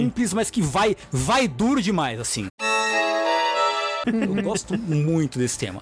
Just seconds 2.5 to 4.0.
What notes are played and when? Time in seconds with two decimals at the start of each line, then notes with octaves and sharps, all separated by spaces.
2.61 A3 C#5 A5 E6 A#6
2.93 E4 G#4 C#5 G#5
3.25 B4 D5 A#5
3.55 G#4 D5 E5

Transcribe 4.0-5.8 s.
Eu gosto muito desse tema.